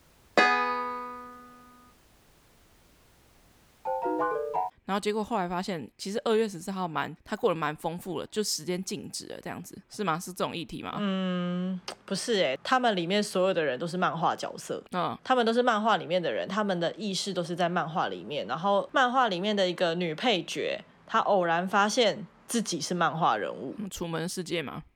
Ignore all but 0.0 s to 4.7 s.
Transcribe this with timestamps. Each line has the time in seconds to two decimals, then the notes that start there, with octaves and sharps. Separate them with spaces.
0.37 B3 G#4
3.85 C5 G5 A5
4.02 D#4 F#4 B4 F5 A#5
4.19 B4 E5 G#5 C6 D6 F#6
4.31 A4 A#4 D5
4.54 E5 F#5 G#5 A#5 B5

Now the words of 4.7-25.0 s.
然后结果后来发现，其实二月十四号蛮他过得蛮丰富了，就时间静止了这样子，是吗？是这种议题吗？嗯，不是诶、欸，他们里面所有的人都是漫画角色，嗯，他们都是漫画里面的人，他们的意识都是在漫画里面。然后漫画里面的一个女配角，她偶然发现自己是漫画人物，楚门世界吗？